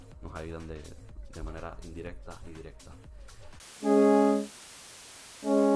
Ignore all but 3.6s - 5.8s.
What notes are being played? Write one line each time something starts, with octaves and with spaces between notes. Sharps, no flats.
G#3 C#4 G#4
G#3 C#4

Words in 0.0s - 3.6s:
nos ayudan de, de manera indirecta y directa.